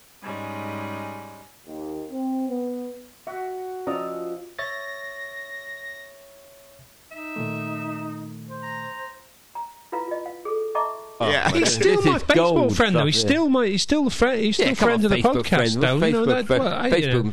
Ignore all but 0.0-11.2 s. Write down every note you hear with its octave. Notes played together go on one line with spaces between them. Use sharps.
G#2 G3 G#3 C#4
D#2
C4
B3
F#4 E5
F3 C#4 D5 D#5 A#5 E6
C#5 E5 A6 A#6
D#4 E5
A#2 D#3 A3
C5
A#5
A#5
E4 F4 B4 F5 A#5
F4 D#5
F5
G#4 A4
D#5 E5 A5 A#5 C#6 D6